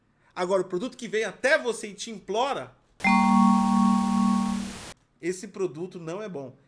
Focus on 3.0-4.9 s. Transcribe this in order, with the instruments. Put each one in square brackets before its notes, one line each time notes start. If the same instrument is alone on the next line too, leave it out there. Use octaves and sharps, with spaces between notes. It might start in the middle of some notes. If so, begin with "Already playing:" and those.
[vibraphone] G3 A#3 C#6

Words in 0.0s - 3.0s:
Agora, o produto que vem até você e te implora,